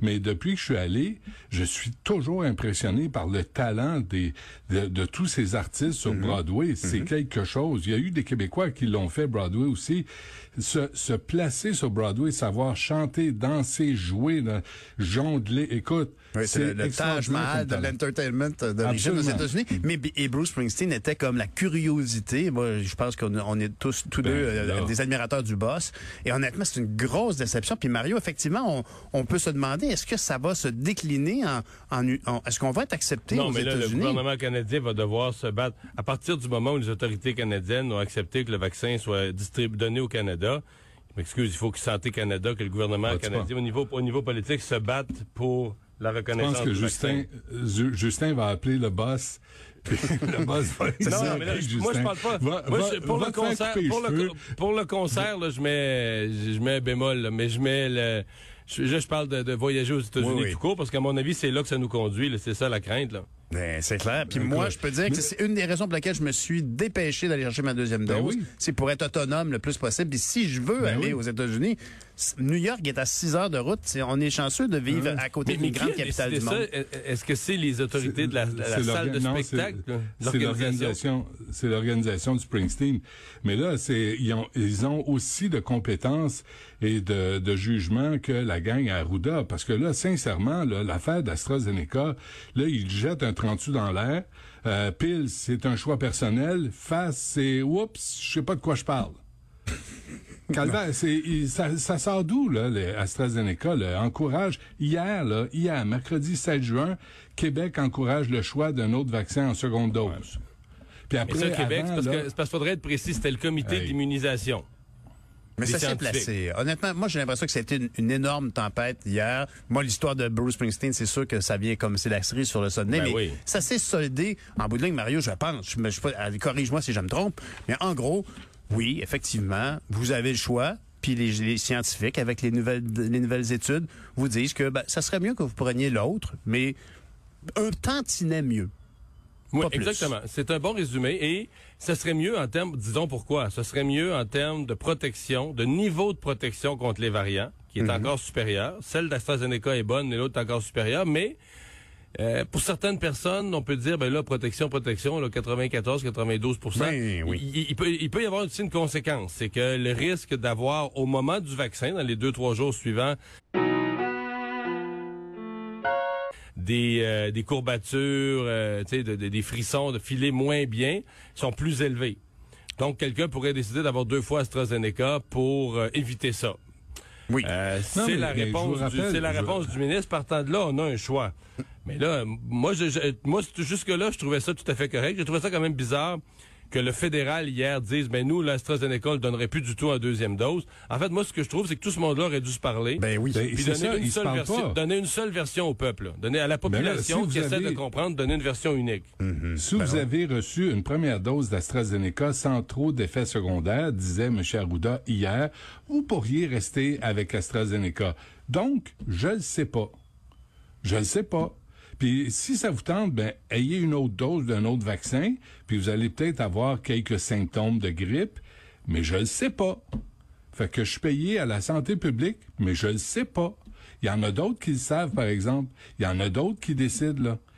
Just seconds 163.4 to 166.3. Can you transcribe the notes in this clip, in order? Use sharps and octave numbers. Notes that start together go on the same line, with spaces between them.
B2 E3 F#3 D#4
B3 F#4
F3
A3
C#5 F5 A#5 F#6